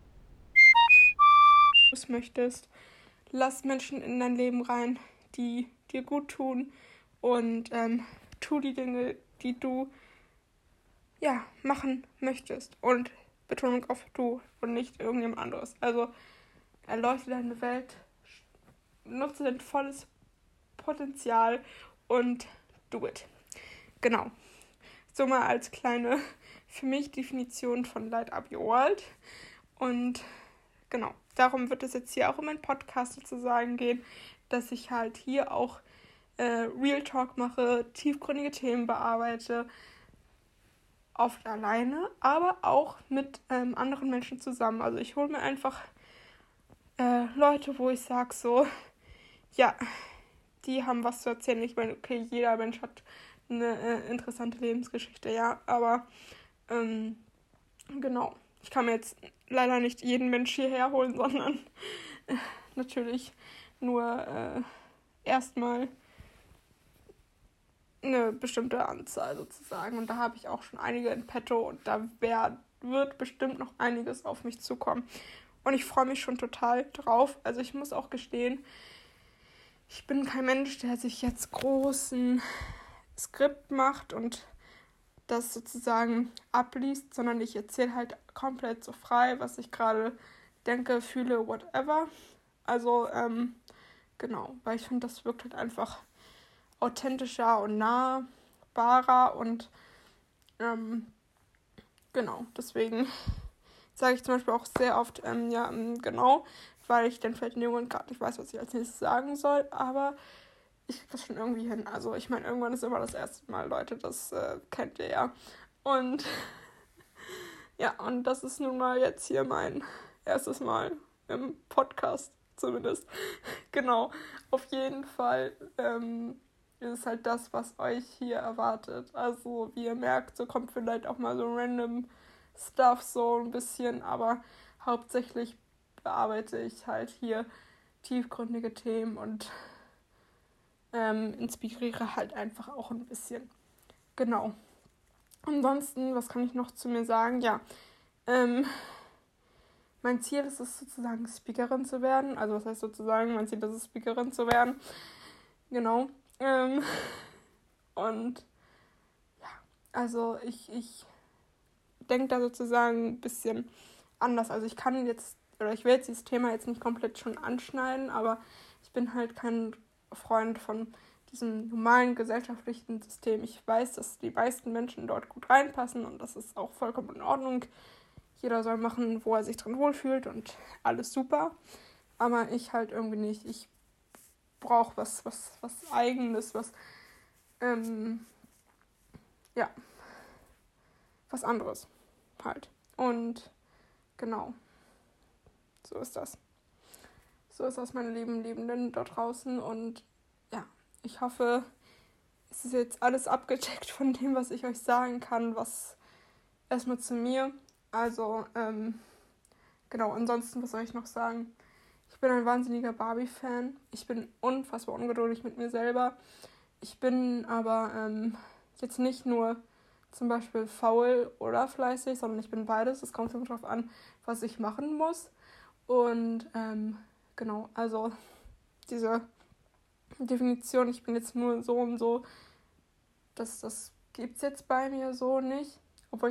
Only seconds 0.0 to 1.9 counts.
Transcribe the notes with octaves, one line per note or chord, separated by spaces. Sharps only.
C7
A#5
D#7
D6
F7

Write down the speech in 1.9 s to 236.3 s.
es möchtest. Lass Menschen in dein Leben rein, die dir gut tun. Und ähm, tu die Dinge, die du ja, machen möchtest. Und Betonung auf du und nicht irgendjemand anderes. Also erleuchte deine Welt, nutze dein volles Potenzial und do it. Genau. So mal als kleine für mich Definition von Light Up Your World. Und genau, darum wird es jetzt hier auch in meinem Podcast sozusagen gehen, dass ich halt hier auch äh, Real Talk mache, tiefgründige Themen bearbeite, oft alleine, aber auch mit ähm, anderen Menschen zusammen. Also ich hole mir einfach äh, Leute, wo ich sage so, ja, die haben was zu erzählen. Ich meine, okay, jeder Mensch hat eine äh, interessante Lebensgeschichte, ja, aber ähm, genau. Ich kann mir jetzt leider nicht jeden Mensch hierher holen, sondern äh, natürlich nur äh, erstmal eine bestimmte Anzahl sozusagen. Und da habe ich auch schon einige in petto und da wär, wird bestimmt noch einiges auf mich zukommen. Und ich freue mich schon total drauf. Also ich muss auch gestehen, ich bin kein Mensch, der sich jetzt großen Skript macht und das sozusagen abliest, sondern ich erzähle halt komplett so frei, was ich gerade denke, fühle, whatever. Also, ähm, genau, weil ich finde, das wirkt halt einfach authentischer und nahbarer und ähm, genau, deswegen sage ich zum Beispiel auch sehr oft, ähm, ja, ähm, genau, weil ich dann vielleicht in dem Moment gerade nicht weiß, was ich als nächstes sagen soll, aber ich kriege das schon irgendwie hin. Also ich meine, irgendwann ist immer das erste Mal, Leute, das äh, kennt ihr ja. Und ja, und das ist nun mal jetzt hier mein erstes Mal im Podcast zumindest. genau, auf jeden Fall ähm, ist es halt das, was euch hier erwartet. Also wie ihr merkt, so kommt vielleicht auch mal so random Stuff so ein bisschen, aber hauptsächlich bearbeite ich halt hier tiefgründige Themen und ähm, inspiriere halt einfach auch ein bisschen. Genau. Ansonsten, was kann ich noch zu mir sagen? Ja, ähm, mein Ziel ist es sozusagen, Speakerin zu werden. Also was heißt sozusagen, mein Ziel ist es, Speakerin zu werden. Genau. Ähm, und ja, also ich, ich denke da sozusagen ein bisschen anders. Also ich kann jetzt, oder ich will jetzt dieses Thema jetzt nicht komplett schon anschneiden, aber ich bin halt kein Freund von diesem normalen gesellschaftlichen System. Ich weiß, dass die meisten Menschen dort gut reinpassen und das ist auch vollkommen in Ordnung. Jeder soll machen, wo er sich drin wohlfühlt und alles super. Aber ich halt irgendwie nicht. Ich brauche was, was, was Eigenes, was, ähm, ja, was anderes halt. Und genau, so ist das. So ist das, meine lieben Liebenden dort draußen. Und ja, ich hoffe, es ist jetzt alles abgecheckt von dem, was ich euch sagen kann, was erstmal zu mir. Also, ähm, genau, ansonsten, was soll ich noch sagen? Ich bin ein wahnsinniger Barbie-Fan. Ich bin unfassbar ungeduldig mit mir selber. Ich bin aber ähm, jetzt nicht nur zum Beispiel faul oder fleißig, sondern ich bin beides. Es kommt immer darauf an, was ich machen muss. Und ähm, genau, also diese Definition, ich bin jetzt nur so und so, das, das gibt es jetzt bei mir so nicht. Obwohl